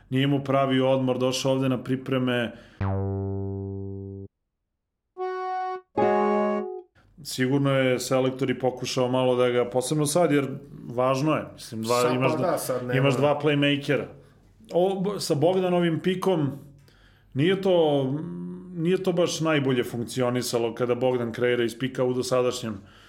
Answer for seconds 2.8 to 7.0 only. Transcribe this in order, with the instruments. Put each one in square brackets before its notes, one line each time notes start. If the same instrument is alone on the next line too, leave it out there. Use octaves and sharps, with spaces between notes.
[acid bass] G2
[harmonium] F#4
[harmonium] G#3 C#5 [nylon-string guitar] F#4 G#4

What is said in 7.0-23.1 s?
sigurno je selektor i pokušao malo da ga, posebno sad, jer važno je, mislim, dva, sad, imaš, pa da, sad imaš dva playmakera. O, sa Bogdanovim pikom nije to, nije to baš najbolje funkcionisalo kada Bogdan kreira iz pika u dosadašnjem